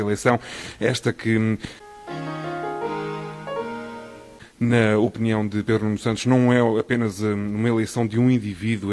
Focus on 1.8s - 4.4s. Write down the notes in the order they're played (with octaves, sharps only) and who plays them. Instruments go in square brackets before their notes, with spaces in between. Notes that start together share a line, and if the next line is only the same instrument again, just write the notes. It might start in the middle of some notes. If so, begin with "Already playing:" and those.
Already playing: [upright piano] G#4
[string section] D#3 C#4 [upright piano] F4
[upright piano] D#4
F4
G#4
[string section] D#3 G#3 D#4 [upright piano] A#4
[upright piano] C#5
[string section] A#2 G#3 D#4 [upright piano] A#4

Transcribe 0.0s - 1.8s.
eleição, esta que